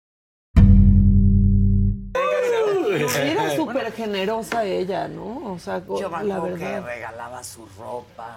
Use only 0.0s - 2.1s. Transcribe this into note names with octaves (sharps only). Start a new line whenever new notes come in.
F1 G2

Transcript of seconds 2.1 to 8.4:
Era súper generosa ella, ¿no? O sea, Yo me la acuerdo que verdad. regalaba su ropa,